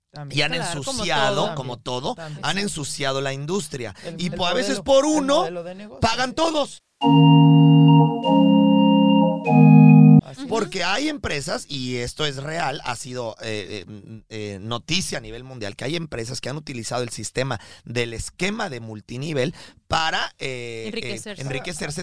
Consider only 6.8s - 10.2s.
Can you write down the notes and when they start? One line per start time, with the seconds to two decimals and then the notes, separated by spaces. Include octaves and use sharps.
7.02 D#3 A#3 C#4 A#5
8.24 F3 G#3 C#4 A#5
9.46 D#3 G#3 B3 G#5